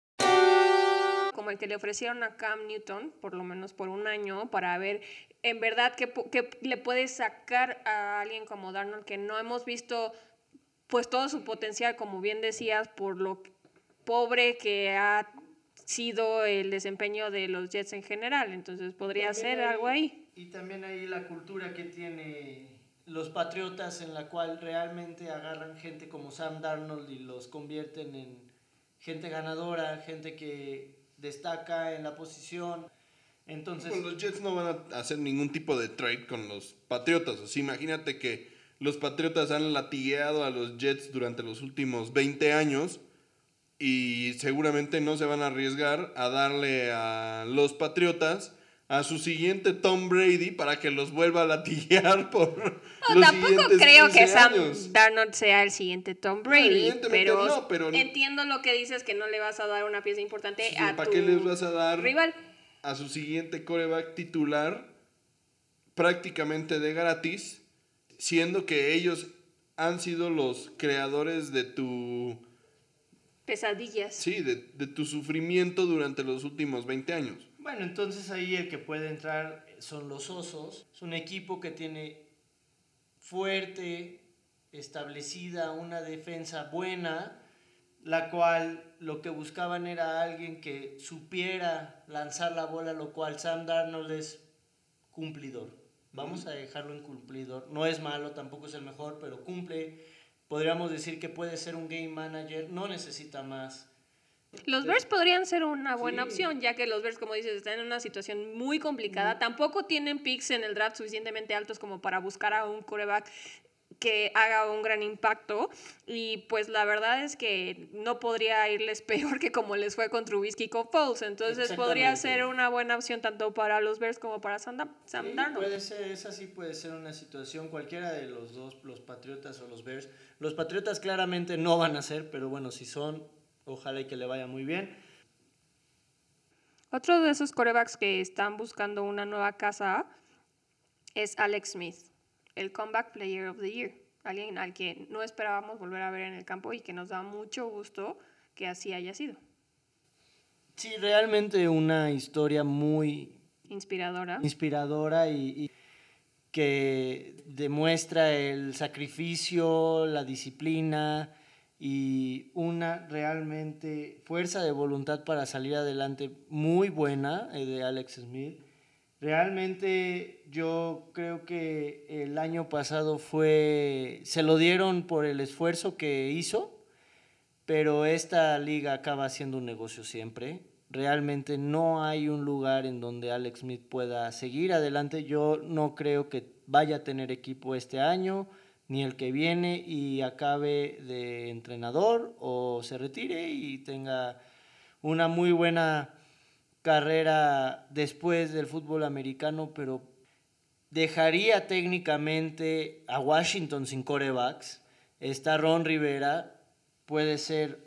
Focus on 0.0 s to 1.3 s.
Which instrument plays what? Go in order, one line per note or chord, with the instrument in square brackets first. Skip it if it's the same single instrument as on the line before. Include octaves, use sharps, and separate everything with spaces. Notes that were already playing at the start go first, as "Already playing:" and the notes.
[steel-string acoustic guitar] D4 F#4 [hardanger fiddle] G4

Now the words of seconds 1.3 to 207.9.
como el que le ofrecieron a Cam Newton, por lo menos por un año, para ver en verdad qué, le puede sacar a alguien como Darnold, que no hemos visto pues todo su potencial, como bien decías, por lo pobre que ha sido el desempeño de los Jets en general. Entonces podría ser algo ahí. Y también ahí la cultura que tiene los Patriotas en la cual realmente agarran gente como Sam Darnold y los convierten en gente ganadora, gente que destaca en la posición. Entonces, pues los Jets no van a hacer ningún tipo de trade con los Patriotas. O sea, imagínate que los Patriotas han latigueado a los Jets durante los últimos 20 años y seguramente no se van a arriesgar a darle a los Patriotas a su siguiente Tom Brady para que los vuelva a latiguear por no, los tampoco creo que Sam Darnold sea el siguiente Tom Brady, pero, entiendo lo que dices que no le vas a dar una pieza importante a ¿para qué les vas a dar rival a su siguiente coreback titular prácticamente de gratis, siendo que ellos han sido los creadores de tu pesadillas. Sí, de, de tu sufrimiento durante los últimos 20 años. Bueno, entonces ahí el que puede entrar son los Osos. Es un equipo que tiene fuerte, establecida una defensa buena, la cual lo que buscaban era alguien que supiera lanzar la bola, lo cual Sam Darnold es cumplidor. Vamos a dejarlo en cumplidor. No es malo, tampoco es el mejor, pero cumple. Podríamos decir que puede ser un game manager, no necesita más. Los Bears podrían ser una buena opción, ya que los Bears, como dices, están en una situación muy complicada. Tampoco tienen picks en el draft suficientemente altos como para buscar a un coreback que haga un gran impacto y pues la verdad es que no podría irles peor que como les fue con Trubisky y con Foles, entonces podría ser una buena opción tanto para los Bears como para Sam, Darnold. Puede ser, esa sí puede ser una situación, cualquiera de los dos, los Patriotas o los Bears. Los Patriotas claramente no van a ser, pero bueno, si son, Ojalá y que le vaya muy bien. Otro de esos corebacks que están buscando una nueva casa es Alex Smith, el Comeback Player of the Year. Alguien al que no esperábamos volver a ver en el campo y que nos da mucho gusto que así haya sido. Sí, realmente una historia muy inspiradora. Inspiradora y, y que demuestra el sacrificio, la disciplina, y una realmente fuerza de voluntad para salir adelante muy buena eh, de Alex Smith. Realmente yo creo que el año pasado fue, se lo dieron por el esfuerzo que hizo, pero esta liga acaba siendo un negocio siempre. Realmente no hay un lugar en donde Alex Smith pueda seguir adelante. Yo no creo que vaya a tener equipo este año ni el que viene y acabe de entrenador o se retire y tenga una muy buena carrera después del fútbol americano, pero dejaría técnicamente a Washington sin corebacks. Está Ron Rivera, puede ser